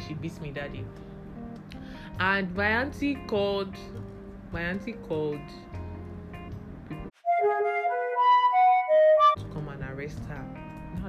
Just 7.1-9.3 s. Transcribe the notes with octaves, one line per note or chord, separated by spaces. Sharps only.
F5
G#4
F5
B4
B5
F#5
D#5
D6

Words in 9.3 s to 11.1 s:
to come and arrest her. Now